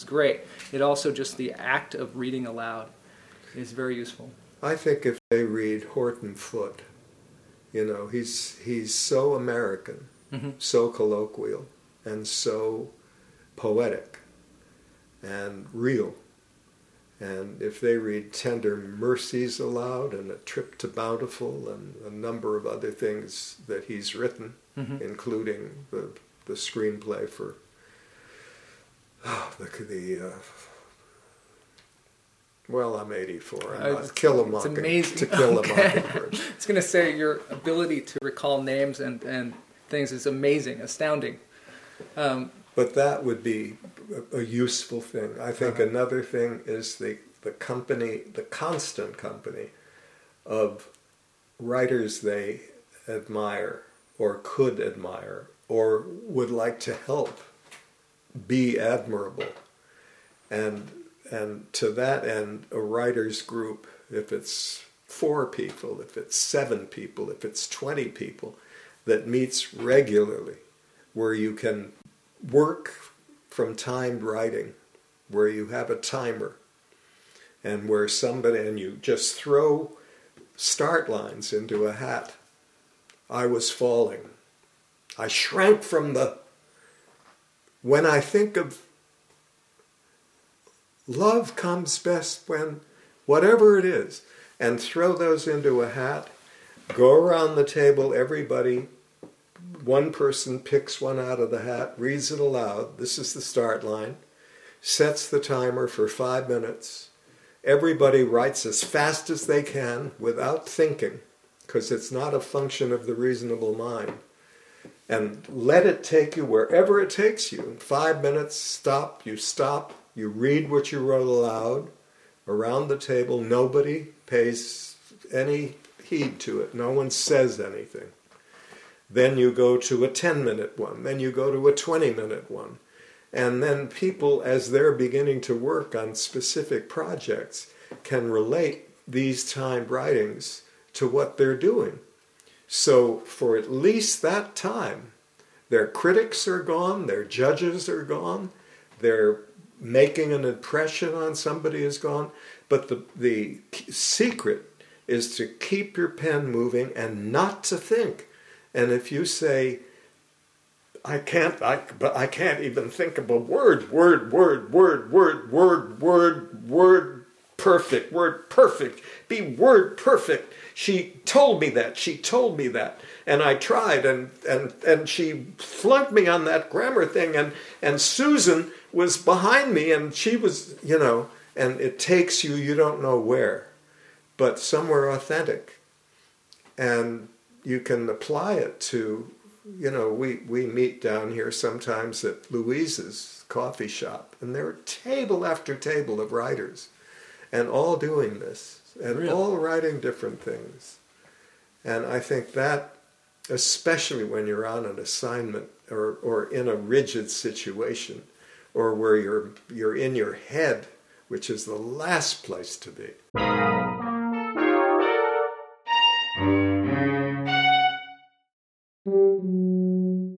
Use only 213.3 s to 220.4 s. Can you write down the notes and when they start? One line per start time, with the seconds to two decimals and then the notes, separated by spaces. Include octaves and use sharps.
213.34 B1 G#2 A#4 F5 B5 D#6
213.99 A#3
214.32 A4
214.55 D#4 F4 G4 C#5
214.97 A4 A#4 D5 F#5
215.87 A#5
216.35 G2
216.83 C#3
217.46 F#5
219.06 G3
219.39 F#3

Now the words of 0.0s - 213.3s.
great. It also just the act of reading aloud is very useful. I think if they read Horton Foote, you know, he's he's so American, Mhm. so colloquial, and so poetic and real. And if they read Tender Mercies aloud and A Trip to Bountiful and a number of other things that he's written, Mhm. including the, the screenplay for oh, the, the uh, well, I'm 84. I'm Uh, not kill a it's amazing. to kill Okay. a mockingbird. I was going to say your ability to recall names and, and things is amazing, astounding. Um, But that would be a, a useful thing. I think Uh-huh. another thing is the, the company, the constant company of writers they admire or could admire or would like to help be admirable. And and to that end, a writers group, if it's four people, if it's seven people, if it's 20 people, that meets regularly, where you can work from timed writing, where you have a timer, and where somebody, and you just throw start lines into a hat. I was falling. I shrank from the. When I think of love comes best when whatever it is, and throw those into a hat, go around the table, everybody, one person picks one out of the hat, reads it aloud, this is the start line, sets the timer for five minutes. Everybody writes as fast as they can without thinking, because it's not a function of the reasonable mind. And let it take you wherever it takes you. Five minutes, stop, you stop, you read what you wrote aloud. Around the table, nobody pays any heed to it. No one says anything. Then you go to a 10 minute one. Then you go to a 20 minute one. And then people, as they're beginning to work on specific projects, can relate these timed writings to what they're doing. So, for at least that time, their critics are gone, their judges are gone, their making an impression on somebody is gone. But the, the secret is to keep your pen moving and not to think. And if you say, I can't, I, but I can't even think of a word, word, word, word, word, word, word, word, perfect, word perfect, be word perfect. She told me that, she told me that. And I tried and, and, and she flunked me on that grammar thing and, and Susan was behind me and she was, you know, and it takes you, you don't know where, but somewhere authentic. And you can apply it to, you know, we, we meet down here sometimes at Louise's coffee shop, and there are table after table of writers, and all doing this, and Really? all writing different things. And I think that, especially when you're on an assignment or, or in a rigid situation, or where you're, you're in your head, which is the last place to be,